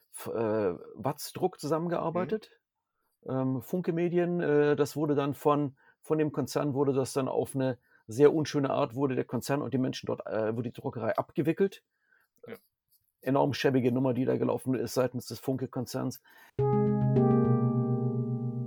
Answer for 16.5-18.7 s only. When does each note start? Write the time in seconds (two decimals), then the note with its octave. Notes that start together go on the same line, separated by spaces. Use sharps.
16.59 C3 G#4
16.73 G#3
16.87 G#3
17.01 C3
17.16 A#3 G4
17.31 A#3
17.45 B2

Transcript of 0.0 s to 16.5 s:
äh, Watz Druck zusammengearbeitet. Mhm. Ähm, Funke Medien, äh, das wurde dann von, von dem Konzern wurde das dann auf eine sehr unschöne Art wurde der Konzern und die Menschen dort, äh, wurde die Druckerei abgewickelt. Ja. Enorm schäbige Nummer, die da gelaufen ist seitens des Funke-Konzerns.